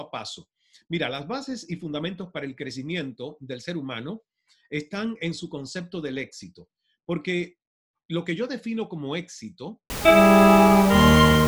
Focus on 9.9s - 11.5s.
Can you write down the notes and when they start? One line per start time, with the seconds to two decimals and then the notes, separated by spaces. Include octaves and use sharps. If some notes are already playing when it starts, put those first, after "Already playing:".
10.05 G3 E4 G#4
10.90 D#2 A#4 C6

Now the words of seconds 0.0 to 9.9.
a paso. Mira, las bases y fundamentos para el crecimiento del ser humano están en su concepto del éxito, porque lo que yo defino como éxito,